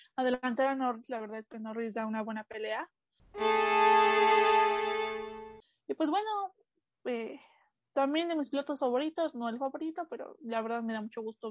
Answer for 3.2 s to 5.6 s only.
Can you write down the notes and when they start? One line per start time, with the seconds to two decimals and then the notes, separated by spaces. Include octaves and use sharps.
3.39 A3 G#4 A4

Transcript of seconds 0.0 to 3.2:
adelantar a Norris, la verdad es que Norris da una buena pelea.